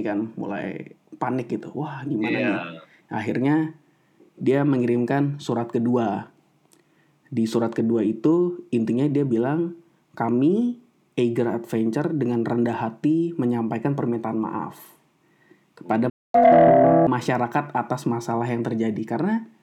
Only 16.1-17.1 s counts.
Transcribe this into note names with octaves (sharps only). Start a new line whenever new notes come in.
B3 F5
E5
E3 D5
E5
C3
E3